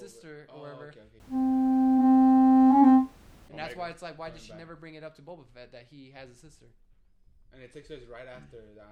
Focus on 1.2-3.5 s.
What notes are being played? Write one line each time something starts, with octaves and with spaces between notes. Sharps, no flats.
C4
C4
C#4
C4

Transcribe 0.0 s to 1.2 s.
sister Oh, or wherever, okay, okay.